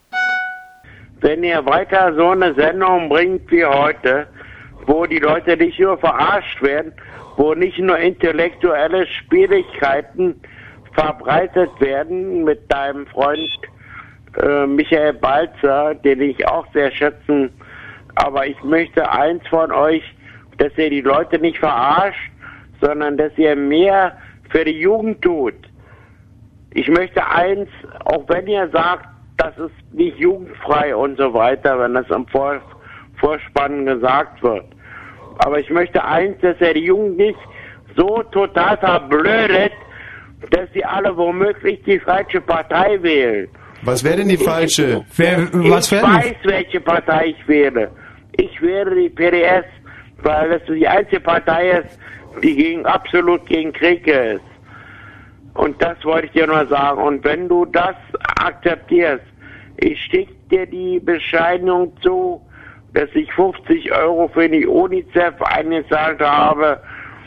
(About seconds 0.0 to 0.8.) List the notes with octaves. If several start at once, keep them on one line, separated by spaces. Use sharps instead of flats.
F#5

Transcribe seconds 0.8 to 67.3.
wenn ihr weiter so eine Sendung bringt wie heute, wo die Leute nicht nur verarscht werden, wo nicht nur intellektuelle Schwierigkeiten verbreitet werden mit deinem Freund äh, Michael Balzer, den ich auch sehr schätzen aber ich möchte eins von euch, dass ihr die Leute nicht verarscht, sondern dass ihr mehr für die Jugend tut. Ich möchte eins, auch wenn ihr sagt, das ist nicht jugendfrei und so weiter, wenn das im Vor Vorspann gesagt wird. Aber ich möchte eins, dass ihr die Jugend nicht so total verblödet, dass sie alle womöglich die falsche Partei wählen. Was wäre denn die falsche? Wer, was ich weiß, welche Partei ich wähle. Ich wähle die PDS, weil das die einzige Partei ist, die gegen absolut gegen Krieg ist. Und das wollte ich dir nur sagen. Und wenn du das akzeptierst, ich schicke dir die Bescheinigung zu, dass ich 50 Euro für die UNICEF eingezahlt habe,